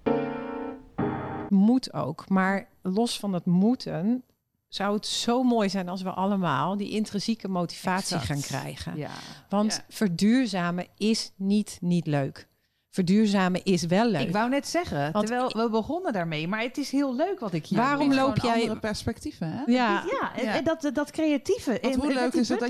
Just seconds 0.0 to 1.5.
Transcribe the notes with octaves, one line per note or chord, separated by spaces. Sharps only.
D3 A#3 C4 C#4 A4 A#4
G1 D#2 C3 D#3 G#4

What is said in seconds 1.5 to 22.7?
moet ook. Maar los van het moeten, zou het zo mooi zijn als we allemaal die intrinsieke motivatie Exact. gaan krijgen. Ja. Want verduurzamen is niet niet leuk. Verduurzamen is wel leuk. Ik wou net zeggen, Want- terwijl we begonnen daarmee, maar het is heel leuk wat ik hier Waarom loop jij- andere perspectieven, hè? ja, Ja, en, dat, dat creatieve. Want hoe en leuk is het dat